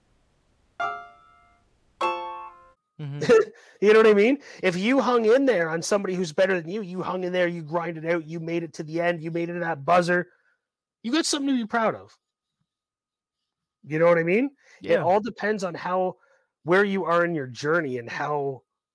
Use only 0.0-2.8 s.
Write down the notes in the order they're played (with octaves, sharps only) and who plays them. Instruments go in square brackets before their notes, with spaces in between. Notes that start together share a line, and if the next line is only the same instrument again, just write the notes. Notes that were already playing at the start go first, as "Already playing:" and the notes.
[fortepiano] F5 D6 E6
[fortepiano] F4 C5 E6 [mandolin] A5 C#6